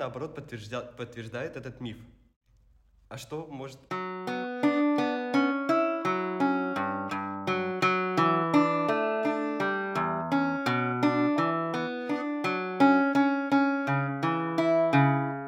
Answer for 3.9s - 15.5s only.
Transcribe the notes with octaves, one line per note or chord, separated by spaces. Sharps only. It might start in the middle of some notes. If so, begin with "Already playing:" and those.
F#3
B3
D4
B3
C#4
E4
F#3
C#4
G2
G2
F#3
F#3
E3
D4
A3
D4
G3
E2
C#4
B2
D4
E3
B3
D4
F#3
C#4
C#4
C#4
C#3
E3
E4
C#3